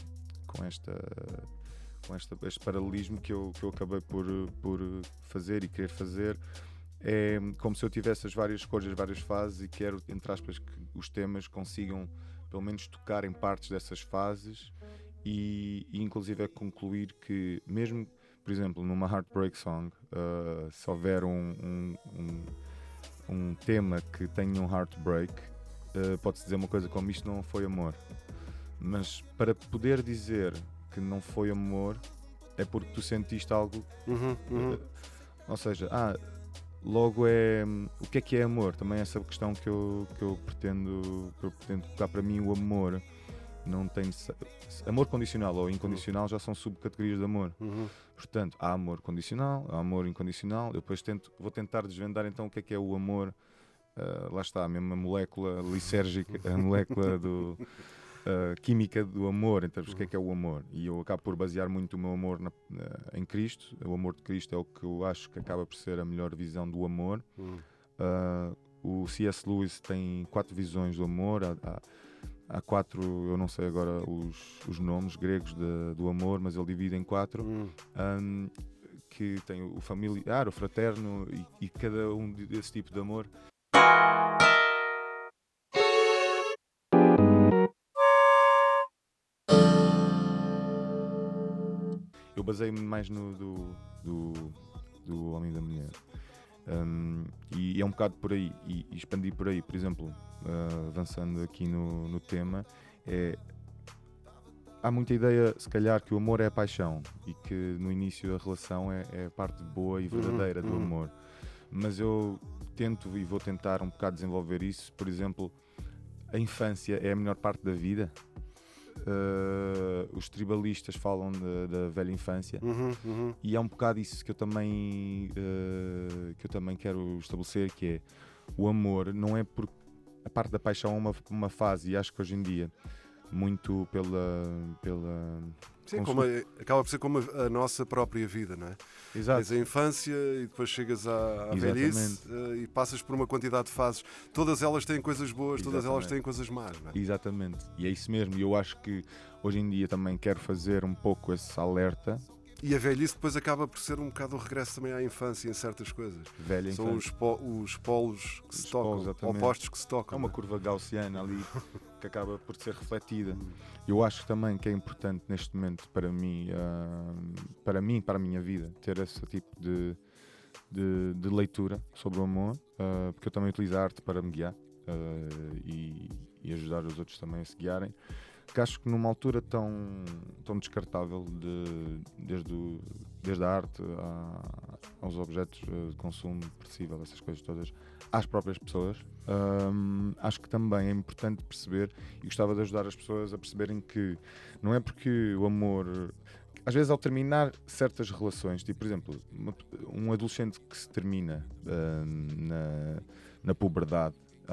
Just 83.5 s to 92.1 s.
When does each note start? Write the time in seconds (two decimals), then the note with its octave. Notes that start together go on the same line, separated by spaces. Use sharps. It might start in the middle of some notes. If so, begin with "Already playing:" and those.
83.74 E3 G#3 F4 F#4 A#4 D#5
84.40 A#4 D#5 E5 A5
85.76 F#4 G#4 A4 C#5
86.93 F3 B3 D4 G4 G#4
87.18 G2 G#3 B3 D#4
87.51 F#3 A#4
87.96 C#5 A#5 C6 D6
89.49 F2 D3 F3 G3